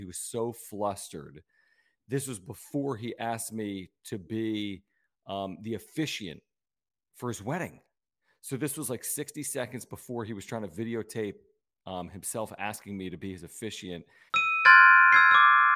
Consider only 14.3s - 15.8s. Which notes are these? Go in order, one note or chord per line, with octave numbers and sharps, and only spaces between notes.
E6 D#7
C6 F6 F#6 G#6 A6 D7
E6 G#6 C7
D6 E6